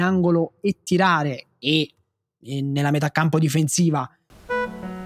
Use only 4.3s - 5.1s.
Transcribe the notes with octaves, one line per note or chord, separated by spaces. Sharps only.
A3 B4
F#3
F#3